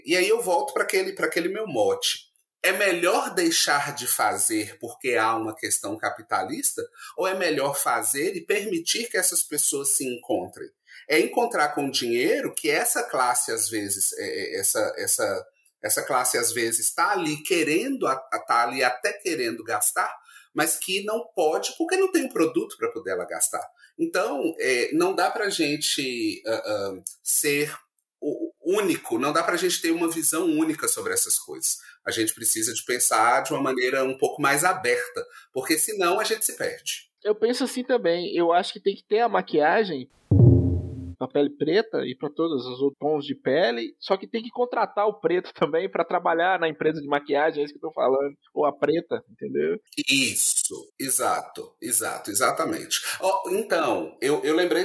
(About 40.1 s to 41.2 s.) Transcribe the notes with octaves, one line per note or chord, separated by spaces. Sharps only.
F#2
A#2
F2